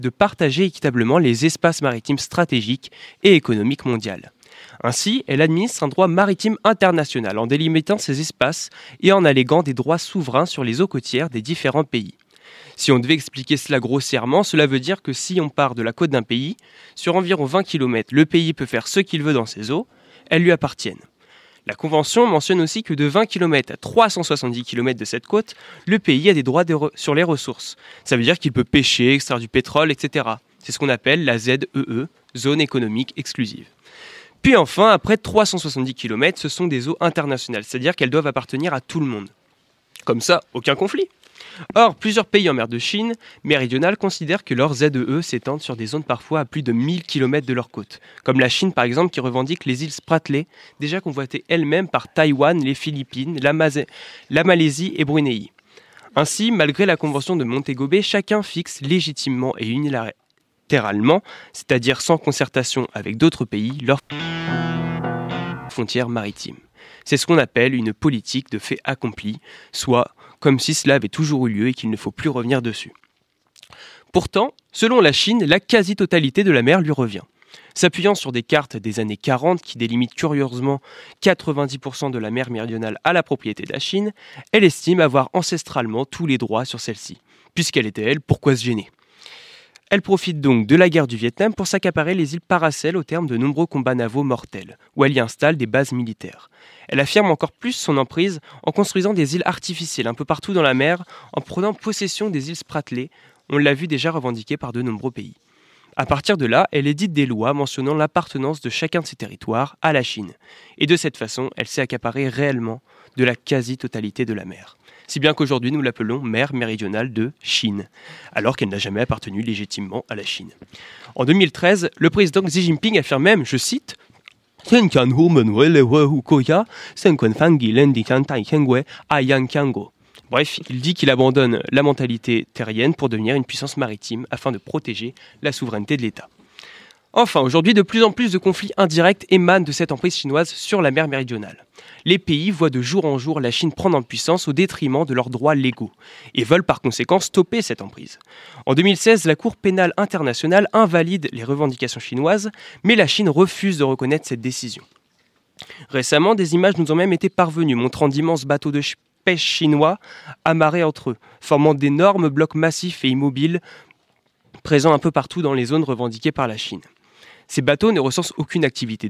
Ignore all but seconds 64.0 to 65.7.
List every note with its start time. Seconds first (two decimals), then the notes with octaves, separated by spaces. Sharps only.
64.11 D3
64.19 E1 E3
64.48 E2 B2 B3 F4
64.75 E1
65.03 E2 B2 B3 F4
65.31 C2 F3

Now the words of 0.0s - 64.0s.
de partager équitablement les espaces maritimes stratégiques et économiques mondiaux. Ainsi, elle administre un droit maritime international en délimitant ces espaces et en alléguant des droits souverains sur les eaux côtières des différents pays. Si on devait expliquer cela grossièrement, cela veut dire que si on part de la côte d'un pays, sur environ 20 km, le pays peut faire ce qu'il veut dans ses eaux, elles lui appartiennent. La Convention mentionne aussi que de 20 km à 370 km de cette côte, le pays a des droits sur les ressources. Ça veut dire qu'il peut pêcher, extraire du pétrole, etc. C'est ce qu'on appelle la ZEE, zone économique exclusive. Puis enfin, après 370 km, ce sont des eaux internationales, c'est-à-dire qu'elles doivent appartenir à tout le monde. Comme ça, aucun conflit. Or, plusieurs pays en mer de Chine méridionale considèrent que leurs ZEE s'étendent sur des zones parfois à plus de 1000 km de leur côte, comme la Chine par exemple qui revendique les îles Spratly, déjà convoitées elles-mêmes par Taïwan, les Philippines, la, la Malaisie et Brunei. Ainsi, malgré la convention de Montego Bay, chacun fixe légitimement et unilatéralement, c'est-à-dire sans concertation avec d'autres pays, leurs